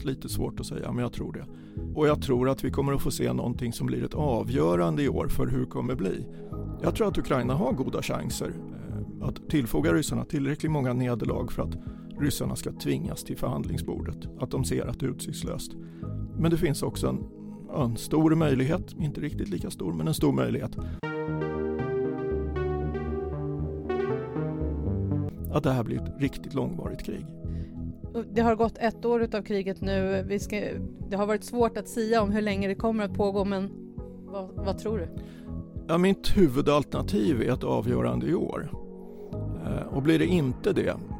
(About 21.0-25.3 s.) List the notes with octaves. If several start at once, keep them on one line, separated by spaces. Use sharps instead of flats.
D#3 A#4
D#2
G4
D#2
C3 G4
D#3
G4
D2
D3 F#4
D#2
G4
D#2
D3
D#2
D#2
F#4
G4
C3 A4
D#3
D2
G2
D3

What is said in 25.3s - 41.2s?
att det här blir ett riktigt långvarigt krig. Det har gått ett år av kriget nu. Vi ska, det har varit svårt att säga om hur länge det kommer att pågå, men vad, vad tror du? Ja, mitt huvudalternativ är ett avgörande i år. Eh, och blir det inte det,